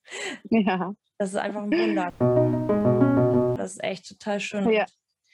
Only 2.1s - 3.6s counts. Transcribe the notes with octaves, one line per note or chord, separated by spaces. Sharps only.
B2
D#4
D#4
G#3
B2
C#4
B2
B2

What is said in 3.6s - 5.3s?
Das ist echt total schön. Ja.